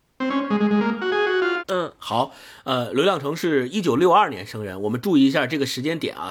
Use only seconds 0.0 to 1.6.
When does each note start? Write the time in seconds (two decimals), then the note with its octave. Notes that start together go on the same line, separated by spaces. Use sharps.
0.20 C4
0.30 C#4
0.50 G#3
0.60 G#3
0.71 G#3
0.81 A#3
1.02 F#4
1.12 G#4
1.26 F#4
1.42 F4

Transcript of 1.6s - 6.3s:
嗯，好，呃，刘亮程是一九六二年生人，我们注意一下这个时间点啊。